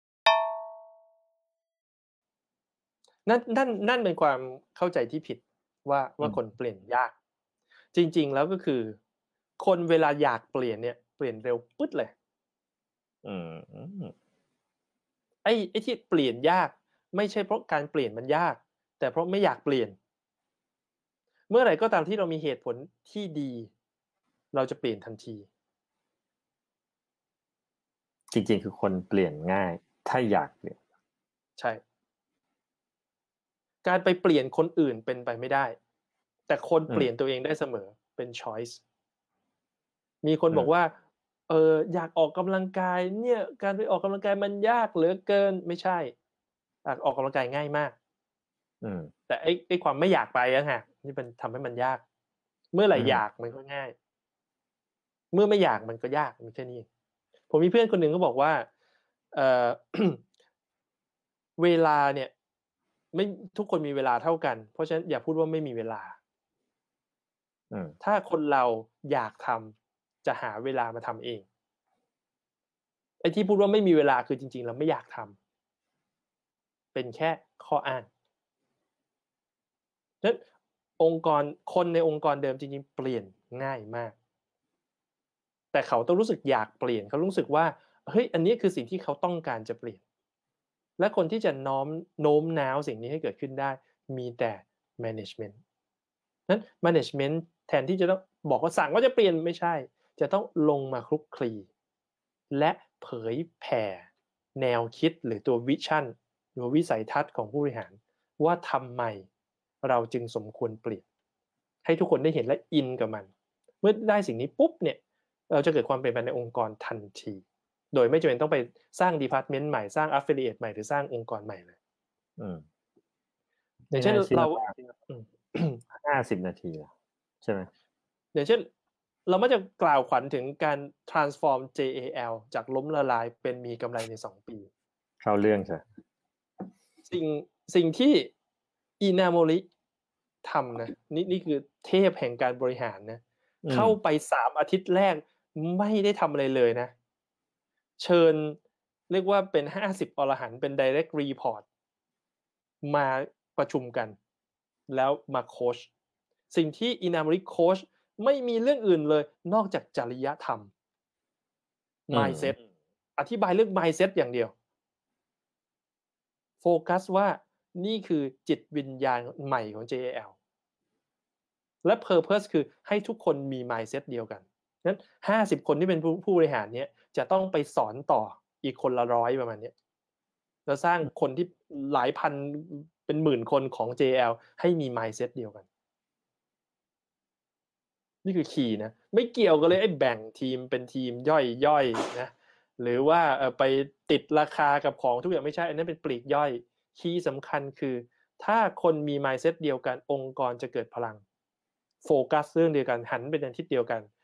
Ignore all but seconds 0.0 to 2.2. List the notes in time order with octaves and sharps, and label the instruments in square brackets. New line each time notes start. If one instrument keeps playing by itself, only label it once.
[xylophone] E5 A5 A#5 C#6